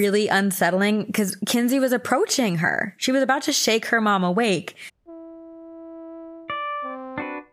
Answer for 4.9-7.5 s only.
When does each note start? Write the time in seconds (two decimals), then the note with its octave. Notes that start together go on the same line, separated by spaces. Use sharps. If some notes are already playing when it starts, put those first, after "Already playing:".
5.08 E4
6.50 D5
6.83 C4
7.18 D4 F#4 B4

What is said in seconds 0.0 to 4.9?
really unsettling because Kinsey was approaching her. She was about to shake her mom awake.